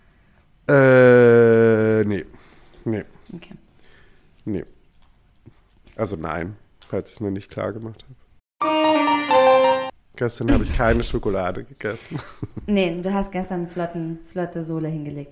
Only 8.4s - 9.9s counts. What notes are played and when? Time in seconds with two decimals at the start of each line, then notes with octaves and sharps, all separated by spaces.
8.62 D#4 D6
8.84 A#5
8.95 D4
9.07 A#5
9.30 C4 A5
9.47 G5
9.64 A#5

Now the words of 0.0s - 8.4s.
Äh, nee. Nee, Okay. nee. Also nein, falls ich es noch nicht klar gemacht habe.